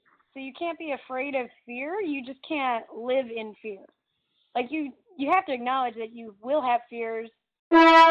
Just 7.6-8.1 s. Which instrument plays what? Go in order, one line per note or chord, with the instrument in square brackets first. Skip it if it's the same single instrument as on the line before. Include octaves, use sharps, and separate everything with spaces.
[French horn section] E4